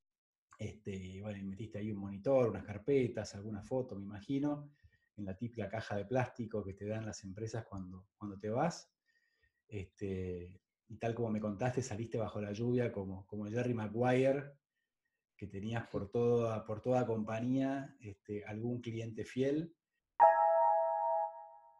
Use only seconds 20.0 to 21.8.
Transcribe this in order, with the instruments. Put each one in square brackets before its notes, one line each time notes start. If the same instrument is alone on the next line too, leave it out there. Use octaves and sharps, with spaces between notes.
[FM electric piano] E5 G#5 A#5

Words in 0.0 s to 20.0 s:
este, metiste ahí un monitor, unas carpetas, alguna foto, me imagino, en la típica caja de plástico que te dan las empresas cuando, cuando te vas. Este, y tal como me contaste, saliste bajo la lluvia como, como Jerry Maguire, que tenías por toda, por toda compañía este, algún cliente fiel